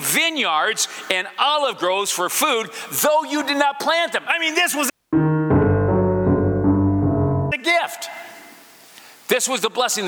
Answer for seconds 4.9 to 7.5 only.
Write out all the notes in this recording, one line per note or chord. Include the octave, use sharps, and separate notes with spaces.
D#3
G1
F#3
G1
G2
F#1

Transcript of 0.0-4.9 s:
vineyards and olive groves for food, though you did not plant them. I mean, this was